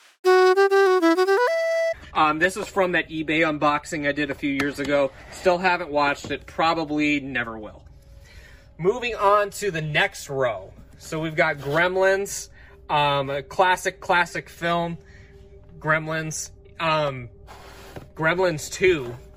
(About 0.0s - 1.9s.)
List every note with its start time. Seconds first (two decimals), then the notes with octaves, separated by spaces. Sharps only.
0.25 F#4
0.56 G4
0.70 G4
0.87 F#4
1.01 E4
1.16 F#4
1.26 G4
1.37 B4
1.47 E5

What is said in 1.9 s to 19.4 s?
Um, this is from that eBay unboxing I did a few years ago. Still haven't watched it. Probably never will. Moving on to the next row. So we've got Gremlins, um, a classic, classic film. Gremlins. Um, Gremlins 2,